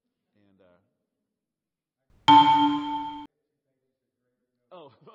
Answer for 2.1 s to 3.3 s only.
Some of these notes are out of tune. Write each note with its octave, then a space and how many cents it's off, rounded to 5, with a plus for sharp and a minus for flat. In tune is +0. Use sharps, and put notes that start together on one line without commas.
D4 -10 A5 +20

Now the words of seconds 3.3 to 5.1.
Oh,